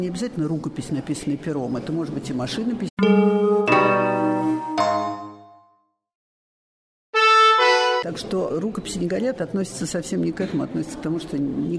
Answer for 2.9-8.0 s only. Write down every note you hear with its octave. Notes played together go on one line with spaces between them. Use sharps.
G3 G#3 A4
B2 G3 D#4 E7
G#2 F5 C6
A4
F#4 A4 B4